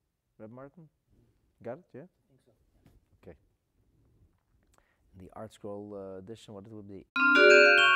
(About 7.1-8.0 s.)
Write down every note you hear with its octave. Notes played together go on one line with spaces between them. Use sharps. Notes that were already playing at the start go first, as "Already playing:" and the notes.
C4 D4 F6
F#4 G#4 D5 F#6 D7 F7
G6 D#7 E7
F5
C#6 F7 G7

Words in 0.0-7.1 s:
Reb Martin? Got it? Yeah? I think so. Okay. In the ArtScroll uh, edition, what it would be?